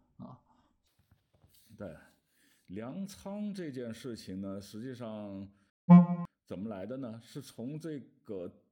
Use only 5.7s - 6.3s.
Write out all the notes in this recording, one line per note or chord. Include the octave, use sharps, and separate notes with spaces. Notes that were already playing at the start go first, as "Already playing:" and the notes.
F3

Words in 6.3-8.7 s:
怎么来的呢？是从这个。